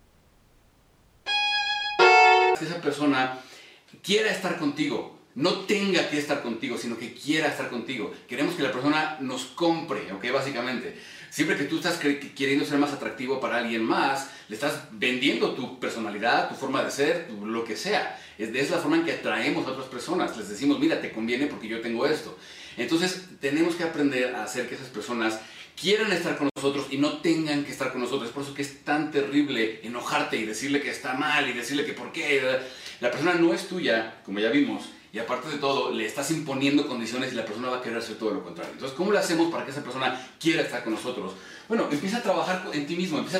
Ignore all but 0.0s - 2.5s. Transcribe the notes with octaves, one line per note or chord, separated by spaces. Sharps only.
G#5
F#4 A4 A#4 F5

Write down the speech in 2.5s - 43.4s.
que esa persona quiera estar contigo. No tenga que estar contigo, sino que quiera estar contigo. Queremos que la persona nos compre, ¿ok? Básicamente. Siempre que tú estás queriendo ser más atractivo para alguien más, le estás vendiendo tu personalidad, tu forma de ser, lo que sea. Es, es la forma en que atraemos a otras personas. Les decimos, mira, te conviene porque yo tengo esto. Entonces, tenemos que aprender a hacer que esas personas quieran estar con nosotros y no tengan que estar con nosotros. Por eso que es tan terrible enojarte y decirle que está mal y decirle que por qué. La persona no es tuya, como ya vimos, y aparte de todo, le estás imponiendo condiciones y la persona va a querer hacer todo lo contrario. Entonces, ¿cómo lo hacemos para que esa persona quiera estar con nosotros? Bueno, empieza a trabajar en ti mismo, empieza